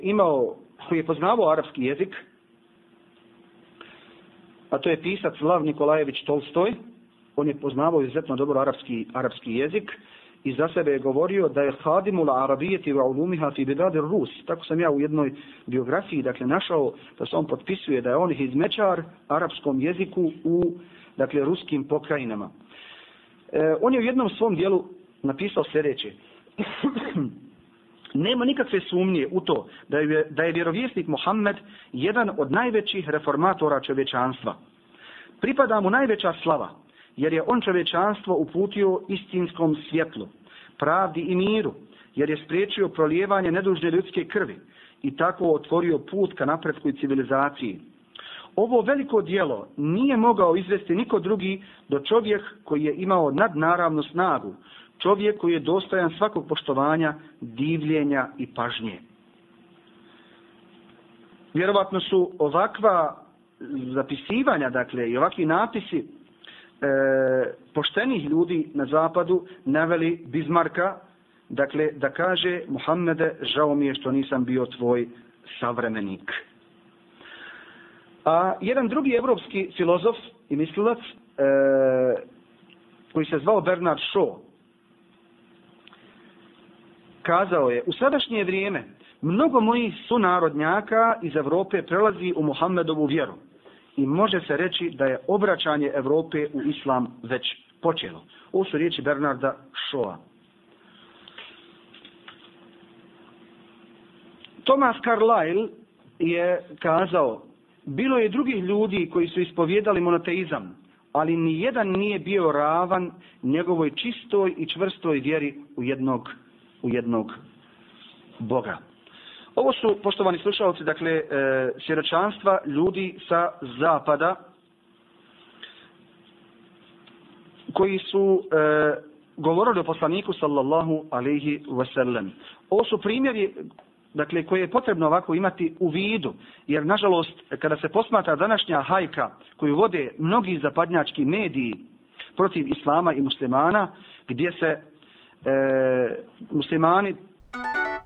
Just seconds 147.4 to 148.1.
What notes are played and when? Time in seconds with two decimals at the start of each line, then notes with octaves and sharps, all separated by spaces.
147.53 B3 F#5
147.64 A5
147.74 D4 F#4 A4 F#5
147.85 E5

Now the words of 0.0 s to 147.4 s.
imao, koji je poznavao arapski jezik, a to je pisac Lav Nikolajević Tolstoj, on je poznavao izuzetno dobro arapski, arapski jezik i za sebe je govorio da je hadimula arabijeti wa ulumiha fi bidadir Rus. Tako sam ja u jednoj biografiji dakle, našao da se on potpisuje da je on izmečar arapskom jeziku u dakle, ruskim pokrajinama. E, on je u jednom svom dijelu napisao sljedeće. Nema nikakve sumnje u to da je, da je vjerovjesnik Mohamed jedan od najvećih reformatora čovječanstva. Pripada mu najveća slava, jer je on čovječanstvo uputio istinskom svjetlu, pravdi i miru, jer je spriječio prolijevanje nedužne ljudske krvi i tako otvorio put ka napretku i civilizaciji ovo veliko dijelo nije mogao izvesti niko drugi do čovjek koji je imao nadnaravnu snagu, čovjek koji je dostojan svakog poštovanja, divljenja i pažnje. Vjerovatno su ovakva zapisivanja, dakle, i ovakvi napisi e, poštenih ljudi na zapadu naveli Bizmarka, dakle, da kaže Muhammede, žao mi je što nisam bio tvoj savremenik. A jedan drugi evropski filozof i mislilac, e, koji se zvao Bernard Shaw, kazao je, u sadašnje vrijeme mnogo mojih sunarodnjaka iz Evrope prelazi u Muhammedovu vjeru i može se reći da je obraćanje Evrope u islam već počelo. Ovo su riječi Bernarda Shawa. Thomas Carlyle je kazao Bilo je drugih ljudi koji su ispovjedali monoteizam, ali ni jedan nije bio ravan njegovoj čistoj i čvrstoj vjeri u jednog, u jednog Boga. Ovo su, poštovani slušalci, dakle, e, svjeročanstva ljudi sa zapada, koji su e, govorili o poslaniku sallallahu alaihi wasallam. Ovo su primjeri dakle, koje je potrebno ovako imati u vidu, jer nažalost, kada se posmatra današnja hajka koju vode mnogi zapadnjački mediji protiv islama i muslimana, gdje se e, muslimani